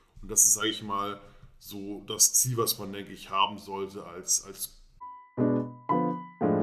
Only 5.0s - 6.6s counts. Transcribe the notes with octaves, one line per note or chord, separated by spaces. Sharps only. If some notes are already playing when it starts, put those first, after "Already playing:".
Already playing: B5
B2 G#3 B3 D4
D3 F3 B3 B5
A2 F3 G#3 D4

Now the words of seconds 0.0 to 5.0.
Und das ist, sage ich mal, so das Ziel, was man, denke ich, haben sollte, als, als